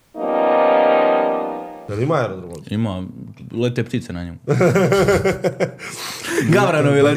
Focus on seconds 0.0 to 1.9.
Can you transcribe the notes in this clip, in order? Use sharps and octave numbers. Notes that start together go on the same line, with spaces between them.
F3 G3 A#3 B3 C#4 D#4